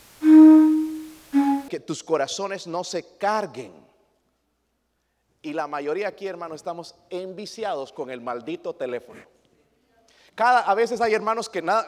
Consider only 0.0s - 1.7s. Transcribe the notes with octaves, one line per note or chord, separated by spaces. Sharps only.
D#4
C#4